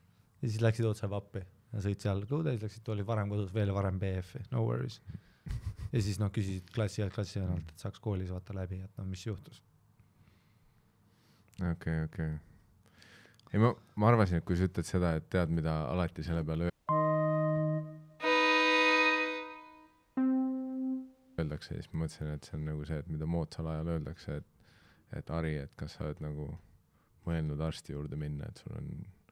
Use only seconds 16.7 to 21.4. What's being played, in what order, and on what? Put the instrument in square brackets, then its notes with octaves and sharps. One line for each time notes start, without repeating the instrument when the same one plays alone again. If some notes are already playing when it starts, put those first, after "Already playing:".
[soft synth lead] D#3 [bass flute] D#5 [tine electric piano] C6
[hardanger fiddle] D#4 B4
[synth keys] C4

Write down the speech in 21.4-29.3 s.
öeldakse, siis ma mõtlesin, et see on nagu see, et mida moodsal ajal öeldakse, et, et Ari, et kas sa oled nagu mõelnud arsti juurde minna, et sul on